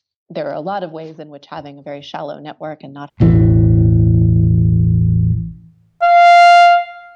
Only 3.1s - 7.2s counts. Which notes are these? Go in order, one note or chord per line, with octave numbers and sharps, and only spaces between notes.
E1 A1 E3
F5